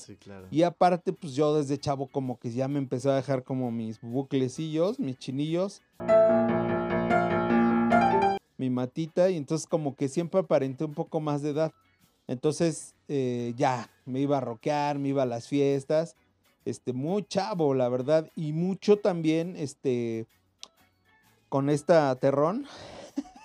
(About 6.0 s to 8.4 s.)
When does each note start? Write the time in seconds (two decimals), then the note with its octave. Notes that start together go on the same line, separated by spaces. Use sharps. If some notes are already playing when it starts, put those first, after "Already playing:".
Already playing: A#1
6.08 A3 E5
6.29 A#2
6.49 A#1
6.69 A#1
6.90 A#1
7.10 A#1 F5
7.30 A#1
7.50 A#2
7.71 A#2
7.90 A#1 F5
8.01 G5
8.11 G3 A5
8.22 G5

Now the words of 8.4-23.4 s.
mi matita, y entonces como que siempre aparenté un poco más de edad. Entonces eh, ya, me iba a rockear, me iba a las fiestas, este, muy chavo, la verdad, y mucho también, este, con esta terrón.